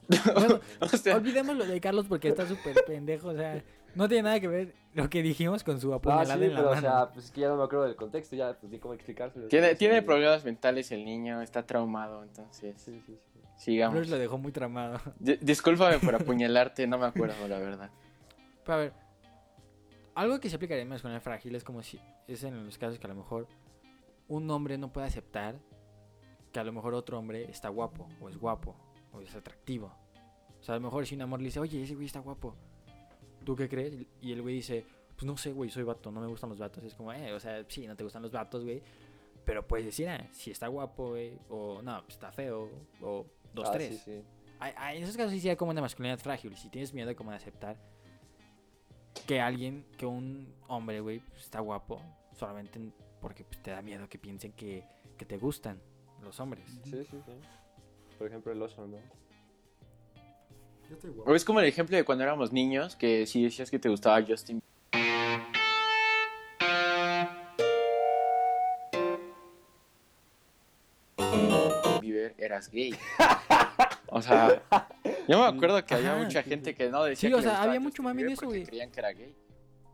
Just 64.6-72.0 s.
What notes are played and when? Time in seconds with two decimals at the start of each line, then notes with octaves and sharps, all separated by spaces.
64.94 A#2
65.55 A4
66.61 F3
67.59 A#4 D5 F5
67.97 F#5
68.93 F3 G3
71.19 G2 A4 F#5 A#5
71.32 F2 G#2 D3 A3
71.50 D#3 E3 C#4 G4
71.70 D#5
71.83 B1 E3 F3 A#4 C5 D6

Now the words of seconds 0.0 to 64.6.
Bueno, O sea, olvidemos lo de Carlos porque está súper pendejo, o sea, no tiene nada que ver lo que dijimos con su ah, apuñalada sí, en la pero o sea, pues es que ya no me acuerdo del contexto, ya pues ni cómo explicárselo. tiene, Sí, tiene sí. problemas mentales el niño, está traumado, entonces Sí, sí, sí. sigamos. Flores lo dejó muy tramado. Di- discúlpame por apuñalarte, no me acuerdo, la verdad. Pero a ver, algo que se aplicaría en masculinidad frágil es como si es en los casos que a lo mejor un hombre no puede aceptar que a lo mejor otro hombre está guapo, o es guapo, o es atractivo. O sea, a lo mejor si un amor le dice, oye, ese güey está guapo, ¿tú qué crees? Y el güey dice, pues no sé, güey, soy vato, no me gustan los vatos. Es como, eh, o sea, sí, no te gustan los vatos, güey. Pero puedes decir, ah, si está guapo, güey, o no, pues está feo, o dos, Ah, tres. sí, sí. Ay, ay, en esos casos sí sería como una masculinidad frágil. Si tienes miedo de como de aceptar que alguien, que un hombre, güey, pues, está guapo, solamente en- porque pues, te da miedo que piensen que, que te gustan los hombres. Sí, sí, sí. Por ejemplo, el oso, ¿no? Yo estoy O guapo. es como el ejemplo de cuando éramos niños, que si decías que te gustaba Justin